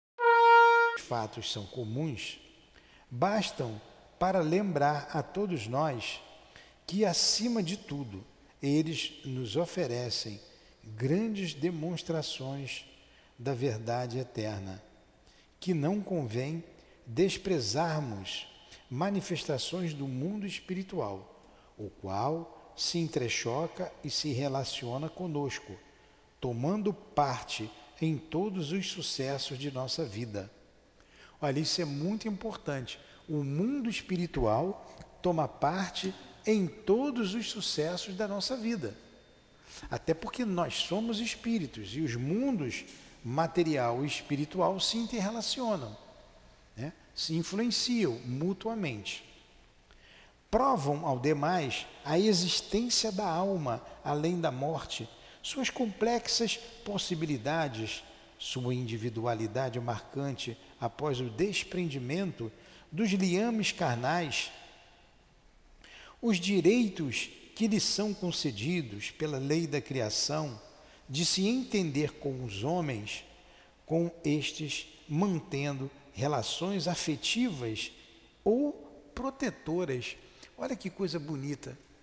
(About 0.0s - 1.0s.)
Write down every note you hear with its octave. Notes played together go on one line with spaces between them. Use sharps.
A#4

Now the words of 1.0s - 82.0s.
fatos são comuns, bastam para lembrar a todos nós que, acima de tudo, eles nos oferecem grandes demonstrações da verdade eterna, que não convém desprezarmos manifestações do mundo espiritual, o qual se entrechoca e se relaciona conosco, tomando parte em todos os sucessos de nossa vida. Olha, isso é muito importante. O mundo espiritual toma parte em todos os sucessos da nossa vida. Até porque nós somos espíritos e os mundos material e espiritual se interrelacionam, né? se influenciam mutuamente. Provam ao demais a existência da alma além da morte, suas complexas possibilidades, sua individualidade marcante após o desprendimento dos liames carnais, os direitos que lhe são concedidos pela lei da criação de se entender com os homens, com estes mantendo relações afetivas ou protetoras. Olha que coisa bonita.